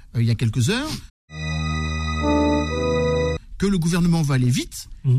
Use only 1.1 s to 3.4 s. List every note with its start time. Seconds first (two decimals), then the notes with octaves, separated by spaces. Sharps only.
1.27 D#2 D#6 B6
2.21 F3 A3 D4
2.71 C3 B4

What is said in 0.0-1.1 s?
euh, il y a quelques heures,